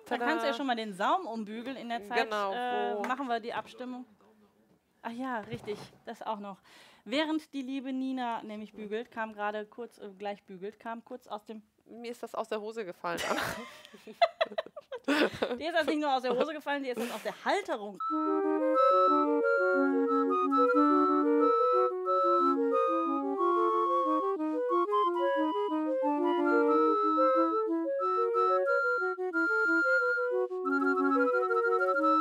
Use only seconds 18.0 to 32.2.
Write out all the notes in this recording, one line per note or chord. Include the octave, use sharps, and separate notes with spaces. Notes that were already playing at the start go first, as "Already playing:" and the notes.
Already playing: E6
D#4
G4
D#4
C5
C#5 E6
F#4
D4
A#4
C#5 F6
F#4
C#4
A#4
C#4 E6
F#4 D#6
C#4
E6
B4
F6
D4 E6
F#4
D4
A#4
B4 E6
B4
F#4
F#4
C#5 E6
F4
C#4
A#4
C5 D#6
E4
C#4
G4
F4 C#6
A4
F4
C5
D#4
G4
D#4
B4
F4 C#6
G#4
C6
F4
C#5 B5
D#4
G#4
D#4
C5
D4 A5
F4
B5
D4
F6
A#4
D#4 E6
G#4
D#4
C5
E4
A4
E4
C#5
F#4 E6
A#4
F#4 E6
C#5
B4 F6
B4
F#4
F#4
E4 F6
A4
E4
C5
B4
B4
F#4
F#4
C#4 E6
F6
F#4 E6
F6
C#4 E6
F6
E6
B4 F6
E6
F#4 F6
E6
A#4 F6
E6
F#4 F6
E6
C#5 F6
E6
D#4 F6
E6